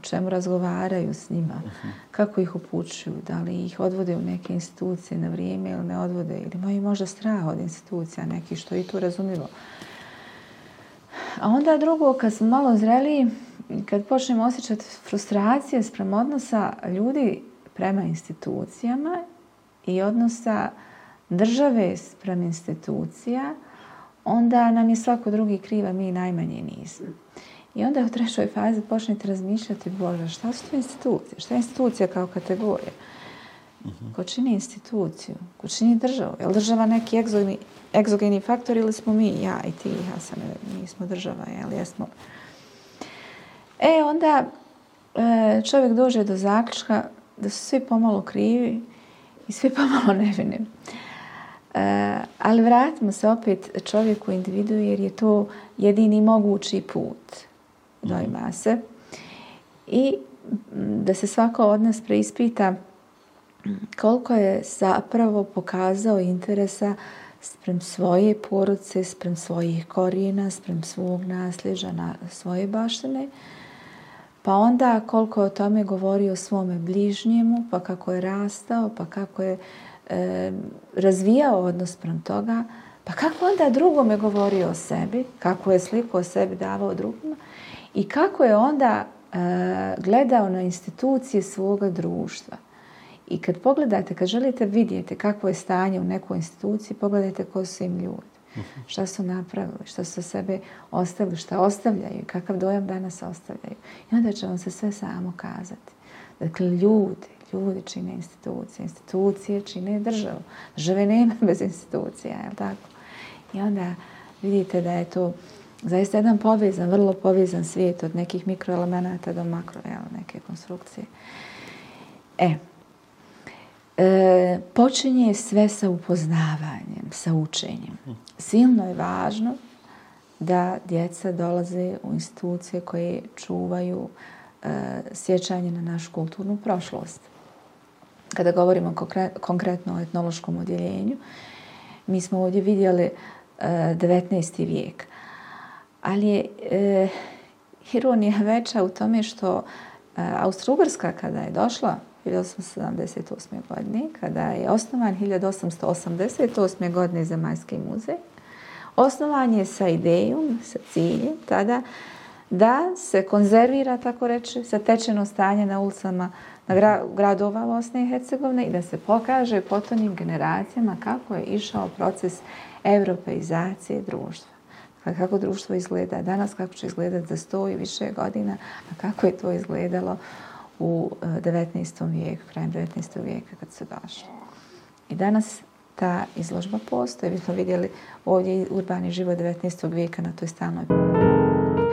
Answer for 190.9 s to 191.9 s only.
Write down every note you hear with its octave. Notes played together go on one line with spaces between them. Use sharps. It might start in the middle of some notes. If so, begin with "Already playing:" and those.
Already playing: F2 C3 D#3 G#3 B4
A4
F2 C3 D#3 G#3 A#4
A#4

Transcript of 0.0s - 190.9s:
čemu razgovaraju s njima, uh -huh. kako ih upućuju, da li ih odvode u neke institucije na vrijeme ili ne odvode, ili imaju možda strah od institucija neki, što i to razumilo. A onda drugo, kad smo malo zreli, kad počnemo osjećati frustracije sprem odnosa ljudi prema institucijama i odnosa države sprem institucija, onda nam je svako drugi kriva, mi najmanje nismo. I onda u trećoj fazi počnete razmišljati, Bože, šta su to institucije? Šta je institucija kao kategorija? Uh -huh. Ko čini instituciju? Ko čini državu? Je li država neki egzogeni, egzogeni faktor ili smo mi, ja i ti, ja sam, mi smo država, jel, jesmo? E, onda e, čovjek dođe do zaključka da su svi pomalo krivi i svi pomalo nevini. E, ali vratimo se opet čovjeku individu jer je to jedini mogući put dojma se. I da se svako od nas preispita koliko je zapravo pokazao interesa sprem svoje poruce, sprem svojih korijena, sprem svog naslježa na svoje baštine, pa onda koliko o tome govori o svome bližnjemu, pa kako je rastao, pa kako je e, razvijao odnos prom toga, pa kako onda drugome govorio o sebi, kako je sliku o sebi davao drugima, i kako je onda e, gledao na institucije svoga društva. I kad pogledate, kad želite vidjeti kakvo je stanje u nekoj instituciji, pogledajte ko su im ljudi. Šta su napravili, šta su sebe ostavili, šta ostavljaju, kakav dojam danas ostavljaju. I onda će vam se sve samo kazati. Dakle, ljudi, ljudi čine institucije, institucije čine državu. Države nema bez institucija, je tako? I onda vidite da je to zaista jedan povezan, vrlo povezan svijet od nekih mikroelemenata do makro, jel, neke konstrukcije. E, e, počinje sve sa upoznavanjem, sa učenjem. Silno je važno da djeca dolaze u institucije koje čuvaju e, sjećanje na našu kulturnu prošlost. Kada govorimo konkretno o etnološkom odjeljenju, mi smo ovdje vidjeli e, 19. vijek ali je e, ironija veća u tome što e, Austro-Ugrska kada je došla 1878. godine, kada je osnovan 1888. godine Zemaljski muzej, osnovan je sa idejom, sa ciljem tada da se konzervira, tako reći, satečeno stanje na ulicama na gra, gradova Bosne i Hercegovine i da se pokaže potonim generacijama kako je išao proces evropeizacije društva. Kako društvo izgleda danas, kako će izgledati za sto i više godina, a kako je to izgledalo u eh, 19. Vijeku, krajem 19. vijeka kad se došlo. I danas ta izložba postoje. Mi smo vidjeli ovdje urbani život 19. vijeka na toj stalnoj